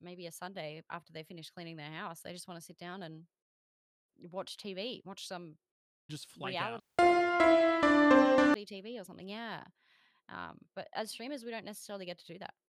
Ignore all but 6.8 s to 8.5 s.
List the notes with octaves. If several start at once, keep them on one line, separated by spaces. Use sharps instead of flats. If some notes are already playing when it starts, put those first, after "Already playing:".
F4 F5
E4 E5
D4 D5
C4 C5
D4 D5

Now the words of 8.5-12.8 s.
reality TV or something. Yeah. Um, but as streamers, we don't necessarily get to do that